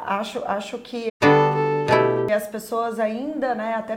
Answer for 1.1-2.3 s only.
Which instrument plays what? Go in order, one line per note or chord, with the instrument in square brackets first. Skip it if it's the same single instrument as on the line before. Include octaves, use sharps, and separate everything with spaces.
[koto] D3 G3 B3 D4 F#4 [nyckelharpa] A4
[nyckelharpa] A4
[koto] B2 A3 E4 [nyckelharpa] G4